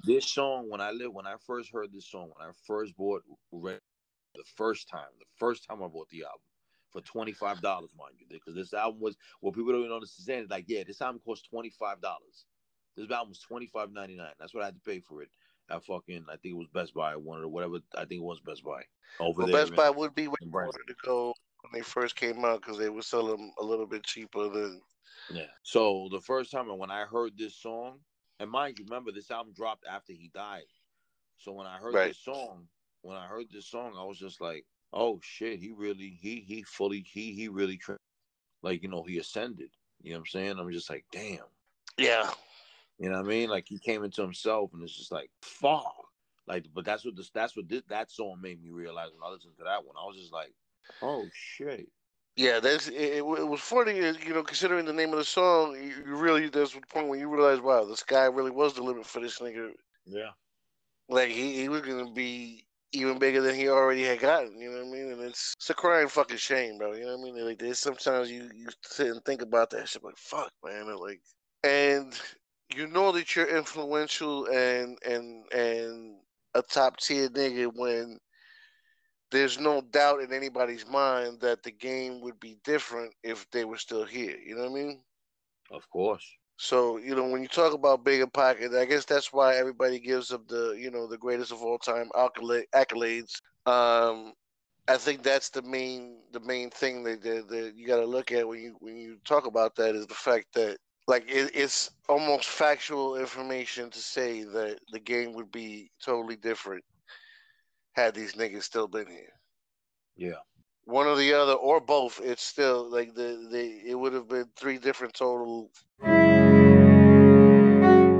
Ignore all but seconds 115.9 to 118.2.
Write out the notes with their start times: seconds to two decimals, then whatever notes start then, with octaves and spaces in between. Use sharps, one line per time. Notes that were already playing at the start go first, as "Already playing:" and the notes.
116.04 F#2 C#3 G#3 E4
117.81 F#4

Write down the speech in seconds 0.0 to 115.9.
this song, when I lived, when I first heard this song, when I first bought Red, the first time, the first time I bought the album for twenty five dollars, mind you, because this album was what people don't even understand. Like, yeah, this album cost twenty five dollars. This album was twenty five ninety nine. That's what I had to pay for it. At fucking, I think it was Best Buy, one or whatever. I think it was Best Buy over Well, there. Best Buy would be where in you wanted to go when they first came out because they would sell them a little bit cheaper than. Yeah. So the first time when I heard this song, and mind you, remember this album dropped after he died. So when I heard Right. this song, when I heard this song, I was just like, "Oh shit, he really, he he fully, he he really, like you know, he ascended." You know what I'm saying? I'm just like, "Damn." Yeah, You know what I mean? Like he came into himself, and it's just like, "Fuck." Like, but that's what this, that's what this, that song made me realize when I listened to that one. I was just like, "Oh shit." yeah. That's it, it, was funny, uh, you know, considering the name of the song. You, you really there's a point when you realize, wow, this guy really was the limit for this nigga. Yeah. Like he, he was gonna be even bigger than he already had gotten. You know what I mean? And it's it's a crying fucking shame, bro. You know what I mean? Like there's sometimes you you sit and think about that shit, like fuck, man. and, Like and you know that you're influential and and and a top tier nigga when there's no doubt in anybody's mind that the game would be different if they were still here. You know what I mean? Of course. So you know when you talk about bigger pocket, I guess that's why everybody gives up the you know the greatest of all time accolades. Um, I think that's the main the main thing that, that, that you got to look at when you when you talk about that is the fact that like it, it's almost factual information to say that the game would be totally different had these niggas still been here. Yeah. One or the other, or both. It's still like the they it would have been three different total